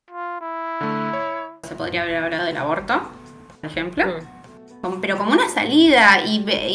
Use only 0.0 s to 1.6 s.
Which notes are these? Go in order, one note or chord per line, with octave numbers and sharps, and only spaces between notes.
F4
E4
D3 A3
C#5